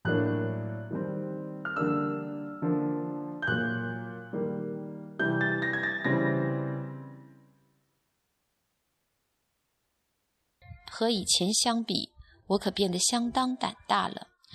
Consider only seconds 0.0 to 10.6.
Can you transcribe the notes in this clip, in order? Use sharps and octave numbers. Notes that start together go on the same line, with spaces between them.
A2 F#3 A#3 D4 F#6
D#3 G3 C4
F6
D3 G3 A#3 D4 E6
D3 F3 A#3 D4
G6
A#2 F#3 A#3 F#6
D#3 G3 A#3
C3 E3 G3 G6
A6
A#6
G#6
A6
C#3 E3 G3 C4 A#6